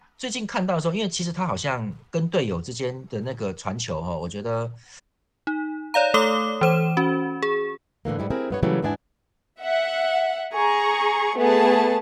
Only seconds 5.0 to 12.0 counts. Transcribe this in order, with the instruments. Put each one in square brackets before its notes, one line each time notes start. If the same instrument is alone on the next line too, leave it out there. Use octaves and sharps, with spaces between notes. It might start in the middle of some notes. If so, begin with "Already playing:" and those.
[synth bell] D#4
C#5 D5 F5 A#5
A3 A4 C#5 D6 D#6 G7
E3 C5 E7
C#4 F#4
G#4
[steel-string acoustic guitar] A2 D3 E3 A#3
G#2 G3 E4
C4 E4 G#4 A#4
G2 B3 C#5
A#2 C#3 E3 F#3 G3 A3
E2 G#2 B3 D4 E4 G#5
[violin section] E5 F#5
G#4 A#5 C#6
A3 B3 G#4 A5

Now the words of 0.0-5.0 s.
最近看到的时候，因为其实他好像跟队友之间的那个传球哈，我觉得，